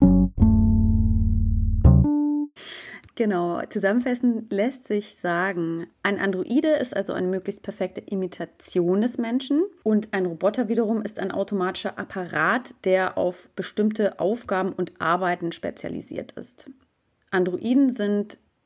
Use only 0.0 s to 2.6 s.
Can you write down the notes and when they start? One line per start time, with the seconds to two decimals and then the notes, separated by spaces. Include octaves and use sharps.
0.02 G1 F#2 F#3 C#4
0.38 D1 F#2 A3
1.84 D2 C3 F#3
2.04 D4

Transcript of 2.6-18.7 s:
Genau, zusammenfassend lässt sich sagen, ein Androide ist also eine möglichst perfekte Imitation des Menschen und ein Roboter wiederum ist ein automatischer Apparat, der auf bestimmte Aufgaben und Arbeiten spezialisiert ist. Androiden sind